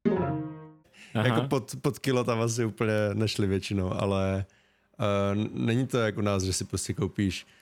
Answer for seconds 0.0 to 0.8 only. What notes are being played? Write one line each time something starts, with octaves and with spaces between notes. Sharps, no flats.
G#3
F#3
F2
C#3
D#3